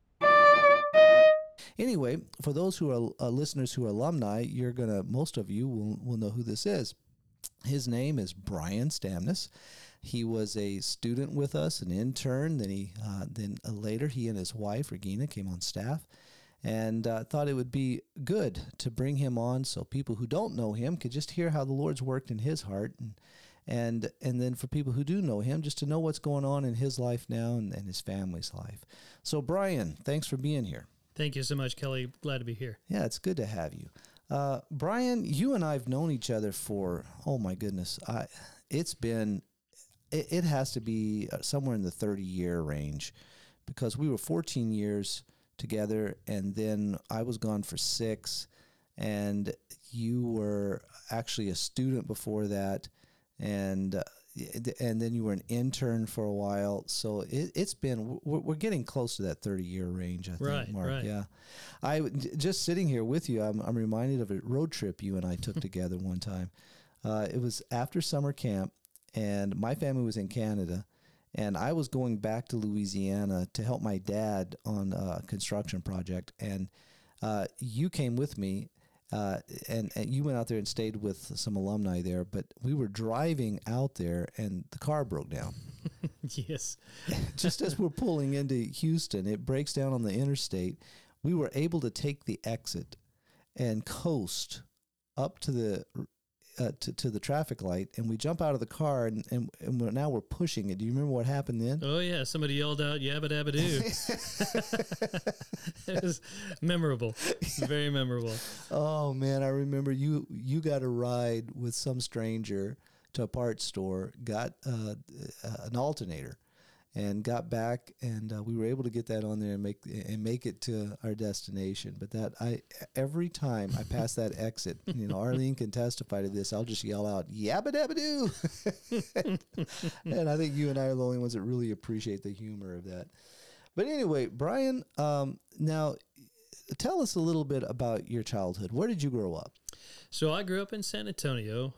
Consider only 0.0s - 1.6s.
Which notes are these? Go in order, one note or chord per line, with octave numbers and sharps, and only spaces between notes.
D5
D#5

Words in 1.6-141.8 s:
Anyway, for those who are uh, listeners who are alumni, you're gonna most of you will will know who this is. His name is Brian Stamness. He was a student with us, an intern. Then he, uh, then uh, later, he and his wife Regina came on staff, and uh, thought it would be good to bring him on so people who don't know him could just hear how the Lord's worked in his heart, and and and then for people who do know him, just to know what's going on in his life now and, and his family's life. So, Brian, thanks for being here. Thank you so much, Kelly. Glad to be here. Yeah, it's good to have you. Uh, Brian, you and I have known each other for oh my goodness, I it's been it, it has to be uh, somewhere in the 30 year range because we were 14 years together and then I was gone for six and you were actually a student before that and uh, and then you were an intern for a while so it, has been we're, we're, getting close to that 30 year range i think right, mark right. yeah i just sitting here with you I'm, I'm reminded of a road trip you and i took together one time uh, it was after summer camp and my family was in Canada, and I was going back to Louisiana to help my dad on a construction project, and uh, you came with me. Uh, and, and you went out there and stayed with some alumni there, but we were driving out there and the car broke down. yes. Just as we're pulling into Houston, it breaks down on the interstate. We were able to take the exit and coast up to the uh, to, to the traffic light and we jump out of the car and, and, and we're, now we're pushing it. Do you remember what happened then? Oh, yeah. Somebody yelled out, Yabba Dabba Doo. it was memorable. Very memorable. Oh, man. I remember you, you got a ride with some stranger to a parts store, got uh, an alternator and got back and uh, we were able to get that on there and make and make it to our destination. But that i every time i pass that exit you know arlene can testify to this i'll just yell out yabba dabba doo and i think you and i are the only ones that really appreciate the humor of that. But anyway brian um, now tell us a little bit about your childhood where did you grow up so I grew up in San Antonio.